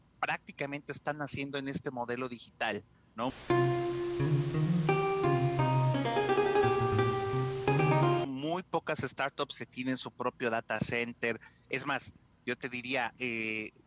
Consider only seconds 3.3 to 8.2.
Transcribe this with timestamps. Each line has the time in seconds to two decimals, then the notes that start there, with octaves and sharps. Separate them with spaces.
3.50 C3 F4
4.20 C#3
4.26 D#3
4.33 C#3
4.54 D#3
4.67 F3
4.80 D#3
4.89 G4
5.23 C#3 F4
5.34 C3
5.45 C#3
5.59 C3 D#4
5.94 C#4
6.05 A#3
6.16 G#4
6.29 G4
6.37 G#4
6.46 G4
6.55 G#4
6.63 A#2 G4
6.81 A#2
6.92 G#2
6.98 A#2 G4
7.33 C3
7.68 C#3 G#4
7.78 D#3 G4
7.88 C#3 D#4
8.03 F4